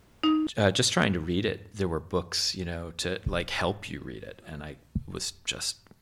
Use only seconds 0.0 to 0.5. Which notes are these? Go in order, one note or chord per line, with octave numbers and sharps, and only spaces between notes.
D#4